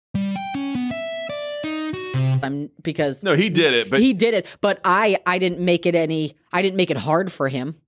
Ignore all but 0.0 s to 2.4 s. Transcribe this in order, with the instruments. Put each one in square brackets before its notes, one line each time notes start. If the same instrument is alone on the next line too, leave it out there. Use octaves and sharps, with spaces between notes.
[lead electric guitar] G3
G5
C#4
B3
E5
D5
D#4
F#4
C3